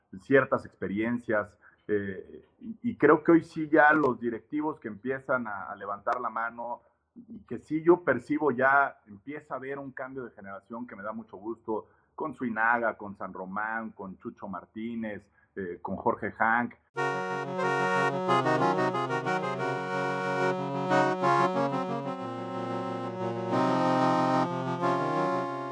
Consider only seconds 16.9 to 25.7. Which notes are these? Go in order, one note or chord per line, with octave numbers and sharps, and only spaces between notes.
C#3 F#4 A#4
F#3
C#3
F#3
C5
C#3 F#4 A#4
F#3
C#3
F#3
C3 F4 G#4
D#3 D#4 F#4
F#3 C#4 F4
C3 D#4 F#4
C3 F4 G#4
D#3 F#4 A#4
F#3 F#4 A#4
C3 G#4 C5
C#3 F#4 A#4
F#3
C#3
F#3
C#3
F#3
C#3
F#3
C#3 D#4 F#4
F#3
C#3 C#4 F4
F#3
C#3 A#3 C#4
F#3 C4
C#3 A#3
F#3 C4
A#2
F#3
A#2
F#3
A#2
F#3
A#2
F#3
C3 C4 D#4
F3
C3
F3
C3
F3
C3
F3
C3 C#4 F4
D#3
F#3
C3
C3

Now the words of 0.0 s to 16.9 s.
ciertas experiencias. Eh, y, creo que hoy sí ya los directivos que empiezan a, a, levantar la mano y que sí yo percibo ya, empieza a haber un cambio de generación que me da mucho gusto con Suinaga, con San Román, con Chucho Martínez, eh, con Jorge Hank.